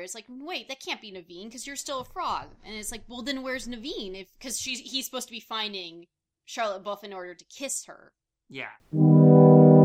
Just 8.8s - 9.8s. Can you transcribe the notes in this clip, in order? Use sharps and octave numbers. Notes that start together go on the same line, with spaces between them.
D#3 G3 B3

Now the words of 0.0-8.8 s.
It's like, wait, that can't be Naveen because you're still a frog, and it's like, well, then where's Naveen? If because she's he's supposed to be finding Charlotte Buff in order to kiss her, Yeah.